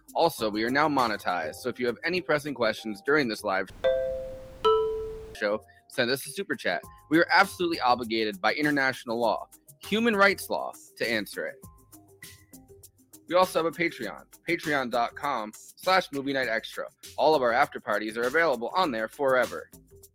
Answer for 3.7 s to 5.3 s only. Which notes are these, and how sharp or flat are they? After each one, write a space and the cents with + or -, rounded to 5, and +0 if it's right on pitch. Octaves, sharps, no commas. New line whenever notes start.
C5 +0 E5 +0
A4 +0 B5 +0 E6 +0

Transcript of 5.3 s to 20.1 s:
show, send us a super chat. We are absolutely obligated by international law, human rights law, to answer it. We also have a Patreon, patreon.com slash movie night extra. All of our after parties are available on there forever.